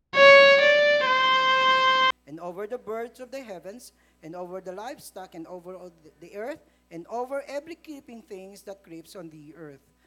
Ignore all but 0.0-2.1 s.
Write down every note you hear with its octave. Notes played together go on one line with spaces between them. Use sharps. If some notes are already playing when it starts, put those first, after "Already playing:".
C#5
D5
C5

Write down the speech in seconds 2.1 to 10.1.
and over the birds of the heavens, and over the livestock, and over the earth, and over every creeping things that creeps on the earth.